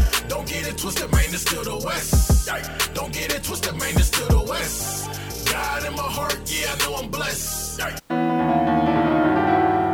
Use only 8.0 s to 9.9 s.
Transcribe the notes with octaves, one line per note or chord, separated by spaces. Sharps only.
E3 B3 C#4
B3
D#2
A#3
D#2
D4 E4
C#3
D#4 F4
G2 F#4
G4
E4 F#4
G2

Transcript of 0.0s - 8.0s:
Don't get it twisted, man, it's still the West. Don't get it twisted, man, it's still the West. God in my heart, yeah, I know I'm blessed.